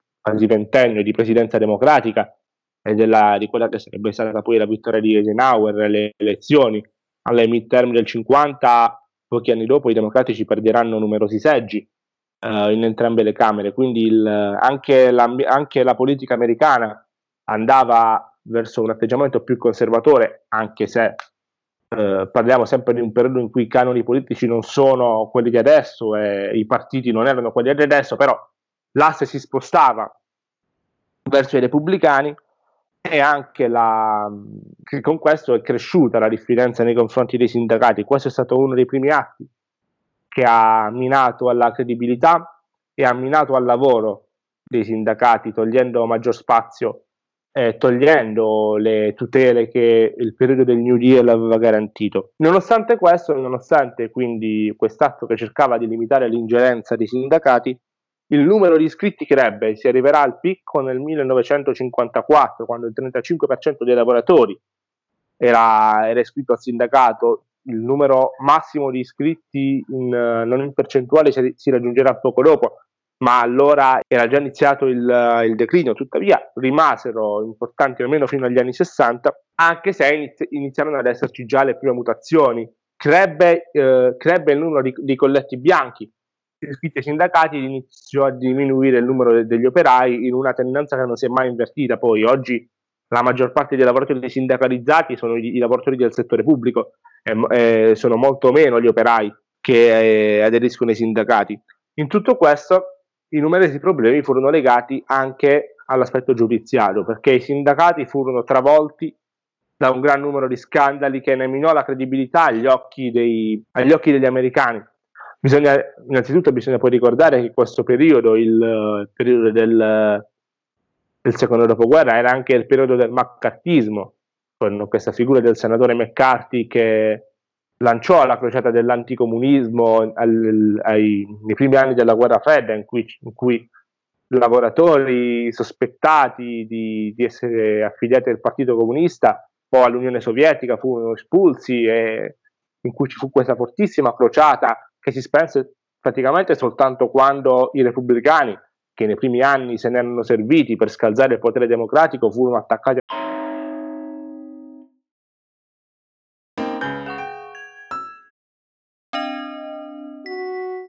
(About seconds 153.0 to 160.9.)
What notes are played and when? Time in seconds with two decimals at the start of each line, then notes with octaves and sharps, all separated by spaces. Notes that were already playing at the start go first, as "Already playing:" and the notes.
153.10 C4 D#4 C#5 E5 A#5 C6
156.58 A#3 C4 C#4 D#4
156.81 C#2 C#3 B4 G#5 G6
157.06 G#4 F#5 C#6
157.18 G5
157.55 G#6
157.91 E6
159.13 C4 D4 D#5
160.26 F#4 B6